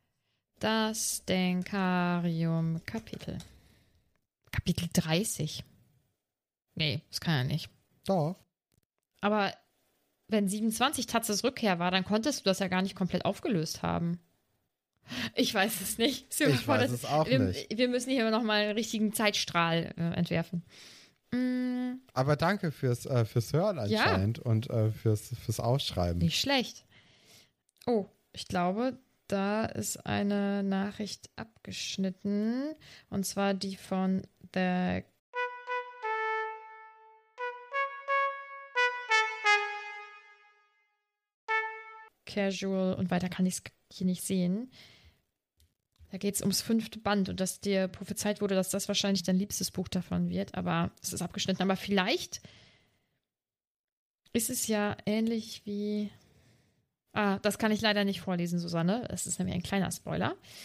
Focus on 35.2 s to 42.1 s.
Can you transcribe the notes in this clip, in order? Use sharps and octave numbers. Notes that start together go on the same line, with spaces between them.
B4
B4
A4
B4
C#5
C#5
B4
A4
G#4
A4